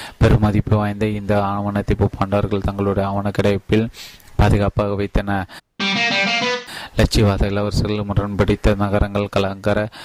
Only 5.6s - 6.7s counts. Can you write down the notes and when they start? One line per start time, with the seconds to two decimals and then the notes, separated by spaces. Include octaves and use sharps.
5.80 G3
5.95 A#3
6.11 G3
6.27 A#3
6.42 B3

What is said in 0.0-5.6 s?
பெருமதிப்பு வாய்ந்த இந்த ஆவணத்தை பூப்பாண்டவர்கள் தங்களுடைய ஆவண கிடைப்பில் பாதுகாப்பாக வைத்தன.